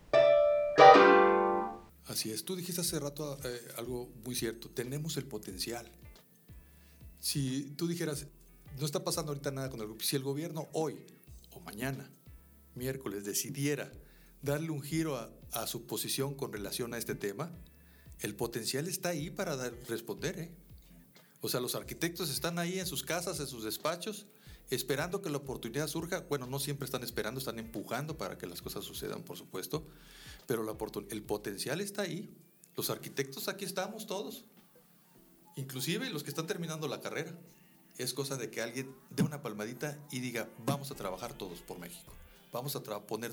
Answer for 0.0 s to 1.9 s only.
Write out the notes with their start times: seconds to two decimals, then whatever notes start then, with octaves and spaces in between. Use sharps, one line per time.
0.13 D5 E5
0.78 G#4 A#4 B4 D5 D#5 G5
0.94 G3 A3 D4 F4 G4 B4